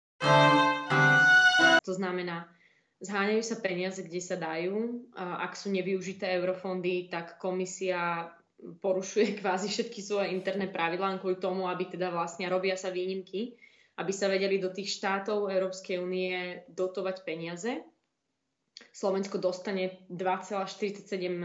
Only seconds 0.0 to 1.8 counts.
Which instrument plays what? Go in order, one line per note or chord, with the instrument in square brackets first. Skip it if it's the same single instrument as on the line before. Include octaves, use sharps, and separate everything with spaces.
[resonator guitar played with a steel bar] E2 D3 A3 D4 [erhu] C5
[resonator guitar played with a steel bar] E2 D3 G3 C4 G4 [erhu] F#5
[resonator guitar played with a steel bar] F#3 C4 E4